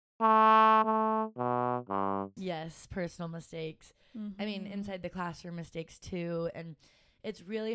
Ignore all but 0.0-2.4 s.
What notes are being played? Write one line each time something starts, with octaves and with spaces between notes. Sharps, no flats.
A3
A3
B2
G2